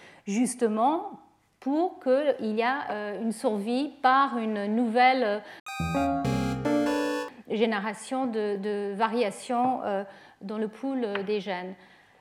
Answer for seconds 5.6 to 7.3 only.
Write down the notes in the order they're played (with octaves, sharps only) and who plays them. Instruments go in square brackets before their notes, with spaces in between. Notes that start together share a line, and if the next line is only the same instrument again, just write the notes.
[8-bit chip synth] G5 D#6
[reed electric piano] E2
C#4 F5
[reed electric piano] C2 [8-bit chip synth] A#3 C4 G#4
[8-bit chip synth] A#3 [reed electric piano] D4 A4
[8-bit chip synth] B4 C#5 A5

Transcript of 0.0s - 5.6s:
justement pour qu'il y ait euh, une survie par une nouvelle euh,